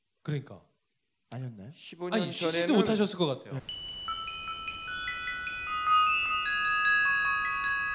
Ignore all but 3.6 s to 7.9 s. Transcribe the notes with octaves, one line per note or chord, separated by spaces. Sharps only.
F#7
F#7
E6
D#7
E6
D#7
F#6
B6
B6
D#7
D#6
D#6
E7
D#6
G#6
G#6
G#6
C#6
C#6
B6
G#6